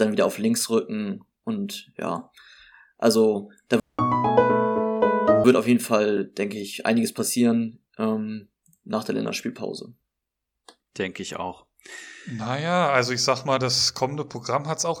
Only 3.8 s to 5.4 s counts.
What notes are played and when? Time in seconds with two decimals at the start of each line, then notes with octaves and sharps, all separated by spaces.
3.99 B2 C#6
4.12 B5
4.24 A3 G#5
4.37 B4
4.49 A3
4.76 A3
5.02 G#3 B4
5.27 A2 D#5